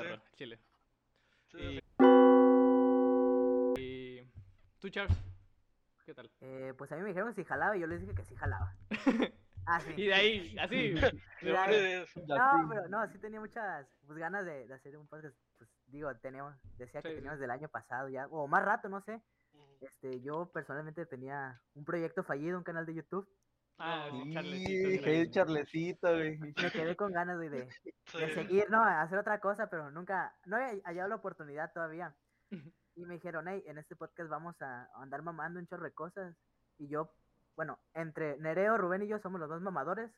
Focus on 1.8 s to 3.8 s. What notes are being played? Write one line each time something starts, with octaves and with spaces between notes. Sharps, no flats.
C4 F#4 B4 B5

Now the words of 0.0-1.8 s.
perro, chile. Sí, sí, sí.